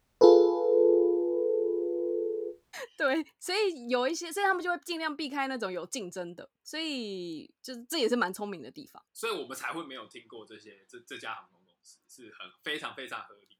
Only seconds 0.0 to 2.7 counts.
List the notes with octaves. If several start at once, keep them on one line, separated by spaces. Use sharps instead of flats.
F4 G#4 A4 B4